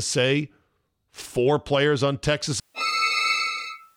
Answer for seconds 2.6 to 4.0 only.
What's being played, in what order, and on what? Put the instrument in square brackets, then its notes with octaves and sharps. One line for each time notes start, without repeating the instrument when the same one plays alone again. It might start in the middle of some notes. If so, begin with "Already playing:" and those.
[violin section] D#6 E6 C7 C#7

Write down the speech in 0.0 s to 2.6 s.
say four players on Texas